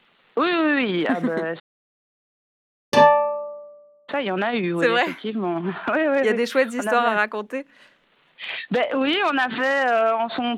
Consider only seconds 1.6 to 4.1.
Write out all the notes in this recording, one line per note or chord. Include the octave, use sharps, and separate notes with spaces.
D5 A5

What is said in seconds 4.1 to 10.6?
ça, il y en a eu, oui, effectivement. Oui, oui, il y a des chouettes histoires à raconter. Ben oui, on avait euh, en son